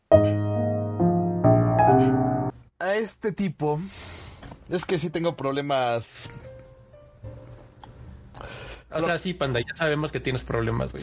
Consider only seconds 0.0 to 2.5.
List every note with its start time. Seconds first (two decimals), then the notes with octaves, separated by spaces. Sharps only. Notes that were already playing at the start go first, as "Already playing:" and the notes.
0.12 G#2 D#5
0.56 A#3
1.00 F3
1.44 A#1
1.79 G#5
1.87 C3 F#5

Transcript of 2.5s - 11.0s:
a este tipo, es que sí tengo problemas. O sea, sí, panda, ya sabemos que tienes problemas, güey.